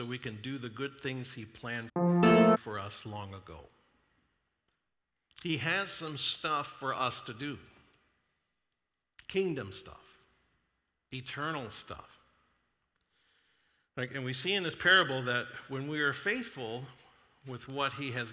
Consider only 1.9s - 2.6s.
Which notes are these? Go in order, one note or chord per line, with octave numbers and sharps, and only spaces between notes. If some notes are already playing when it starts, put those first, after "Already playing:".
F3
A3 A#3 A4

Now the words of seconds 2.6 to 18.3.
for us long ago. He has some stuff for us to do kingdom stuff, eternal stuff. And we see in this parable that when we are faithful with what He has